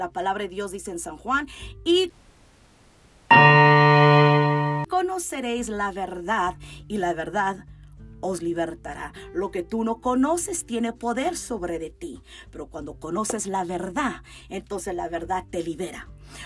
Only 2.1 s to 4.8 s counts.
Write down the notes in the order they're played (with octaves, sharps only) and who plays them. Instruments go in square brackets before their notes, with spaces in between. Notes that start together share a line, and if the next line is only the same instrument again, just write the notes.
[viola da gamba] D3 [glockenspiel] A#5 A#6